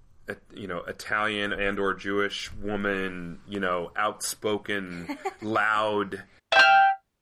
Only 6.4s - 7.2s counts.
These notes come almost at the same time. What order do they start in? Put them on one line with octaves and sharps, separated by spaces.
E5 G5 F6